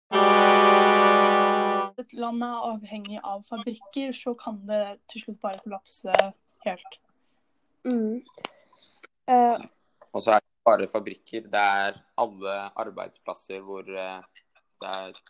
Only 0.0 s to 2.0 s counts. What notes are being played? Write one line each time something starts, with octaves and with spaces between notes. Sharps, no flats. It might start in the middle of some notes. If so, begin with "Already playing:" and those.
G3 G#3 F#4 G4 B4 D5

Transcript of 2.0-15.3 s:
et land er avhengig av fabrikker, så kan det til slutt bare kollapse helt. Mm. Eh, Og så er det bare fabrikker. Det er alle arbeidsplasser hvor eh, det er